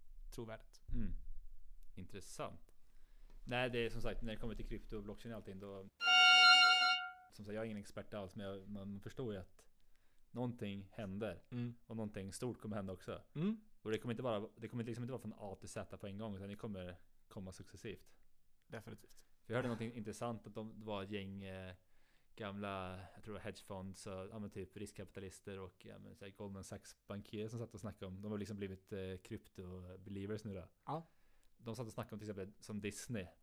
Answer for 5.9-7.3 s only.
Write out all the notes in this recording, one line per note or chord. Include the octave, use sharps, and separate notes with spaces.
F#5 F6